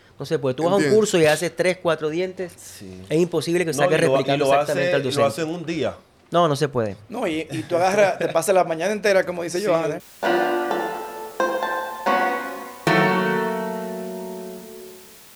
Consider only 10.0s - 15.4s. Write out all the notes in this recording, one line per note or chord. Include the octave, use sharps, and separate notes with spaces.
F3 F#3 B3 D4
A4
C5
A5
F3 B3 C#4 F#4
F#3 A3 A#3 F#4 A4